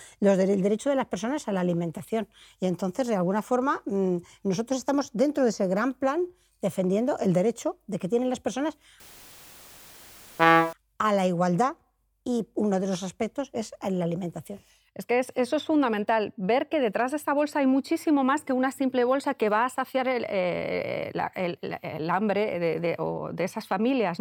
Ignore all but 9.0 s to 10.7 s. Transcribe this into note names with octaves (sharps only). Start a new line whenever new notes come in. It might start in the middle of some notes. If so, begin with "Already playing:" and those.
E3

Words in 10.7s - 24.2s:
a la igualdad y uno de los aspectos es la alimentación. Es que eso es fundamental, ver que detrás de esta bolsa hay muchísimo más que una simple bolsa que va a saciar el, eh, hambre de, de, esas familias.